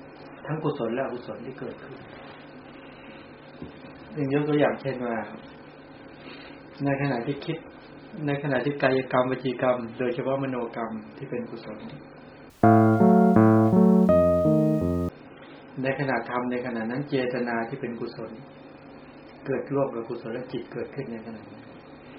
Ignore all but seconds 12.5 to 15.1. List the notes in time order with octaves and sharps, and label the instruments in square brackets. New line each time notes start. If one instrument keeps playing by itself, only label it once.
[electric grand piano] A2 F5
F#3 A3
A2
F#3 A3
F2 D#5
D#3 A3
F2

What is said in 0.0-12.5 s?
ทั้งกุศลและอกุศลที่เกิดขึ้นยกตัวอย่างเช่นว่าในขณะที่คิดในขณะที่กายกรรมวจีกรรม โดยเฉพาะมโนกรรมที่เป็นกุศล